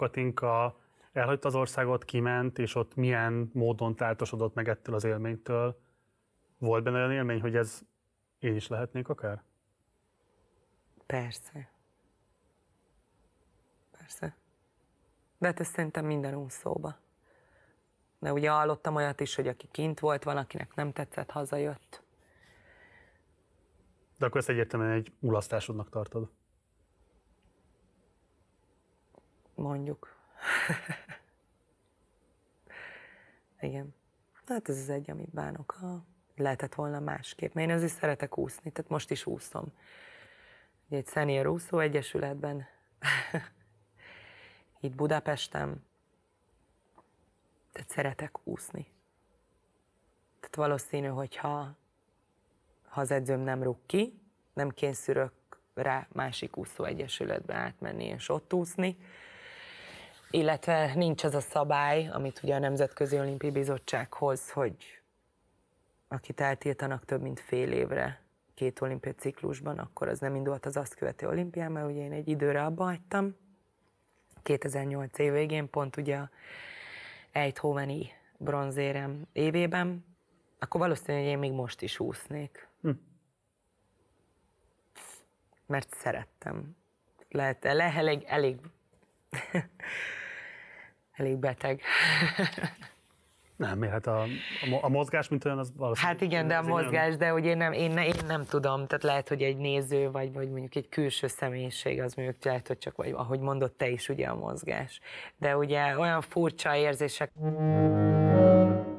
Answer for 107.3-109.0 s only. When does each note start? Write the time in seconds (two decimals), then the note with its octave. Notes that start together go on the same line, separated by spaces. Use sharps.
107.38 D#3
107.53 D#3
107.68 G#2
107.84 G#2
108.00 D#3
108.14 G#2
108.29 F#3
108.45 G#2
108.60 G#2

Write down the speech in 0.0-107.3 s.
Katinka elhagyta az országot, kiment, és ott milyen módon táltosodott meg ettől az élménytől. Volt benne olyan élmény, hogy ez én is lehetnék akár? Persze. Persze. De hát ez szerintem minden úszóba. De ugye hallottam olyat is, hogy aki kint volt, van, akinek nem tetszett, hazajött. De akkor ezt egyértelműen egy mulasztásodnak tartod? Mondjuk. Igen. Hát ez az egy, amit bánok. Ha lehetett volna másképp. Mert én azért szeretek úszni, tehát most is úszom. Ugye egy Senior Úszó Egyesületben, itt Budapesten, tehát szeretek úszni. Tehát valószínű, hogyha ha az edzőm nem rúg ki, nem kényszerülök rá másik úszó egyesületbe átmenni és ott úszni, illetve nincs az a szabály, amit ugye a Nemzetközi Olimpiai Bizottság hoz, hogy akit eltiltanak több mint fél évre két olimpiai ciklusban, akkor az nem indult az azt követő olimpián, mert ugye én egy időre abba hagytam, 2008 év végén, pont ugye a Eindhoveni bronzérem évében, akkor valószínűleg én még most is úsznék. Hm. Mert szerettem. Lehet, le, elég, elég elég beteg. Nem, hát a, a mozgás, mint olyan, az valószínűleg... Hát igen, de a mozgás, olyan... de hogy én nem, én, én nem tudom, tehát lehet, hogy egy néző, vagy, vagy mondjuk egy külső személyiség, az mondjuk lehet, hogy csak, vagy ahogy mondott te is, ugye a mozgás. De ugye olyan furcsa érzések